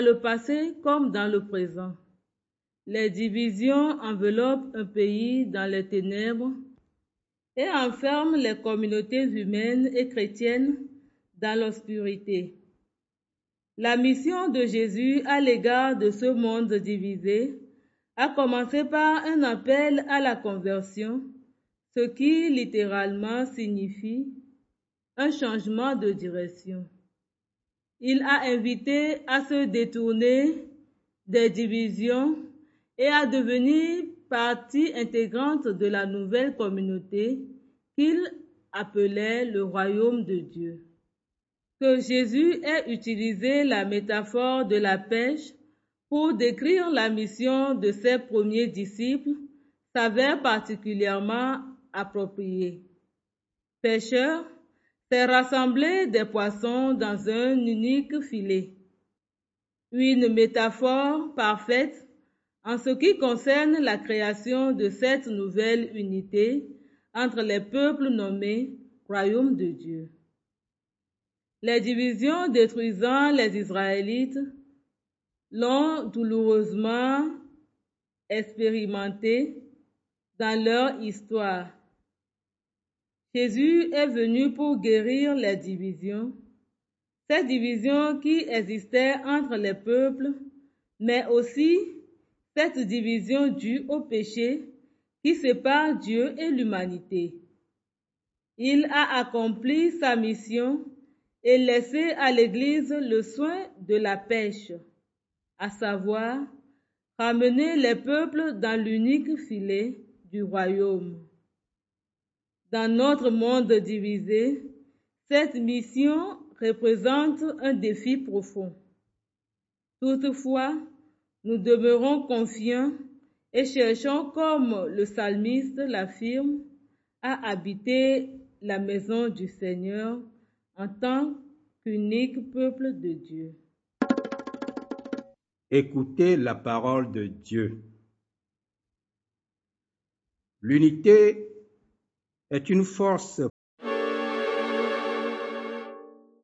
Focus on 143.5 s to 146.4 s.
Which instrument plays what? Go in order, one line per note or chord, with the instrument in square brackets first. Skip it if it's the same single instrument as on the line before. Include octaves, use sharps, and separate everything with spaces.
[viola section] A#3 D4 G4 A4 C#5